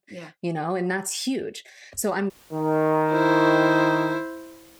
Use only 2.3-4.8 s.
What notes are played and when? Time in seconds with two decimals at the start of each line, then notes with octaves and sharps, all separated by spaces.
2.53 D#3
3.12 E4 C5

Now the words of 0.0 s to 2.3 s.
yeah. you know and that's huge. So i'm